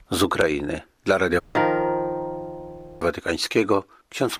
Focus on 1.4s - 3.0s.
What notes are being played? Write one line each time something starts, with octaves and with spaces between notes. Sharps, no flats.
D#3 F3 A#4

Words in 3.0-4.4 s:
Watykańskiego ksiądz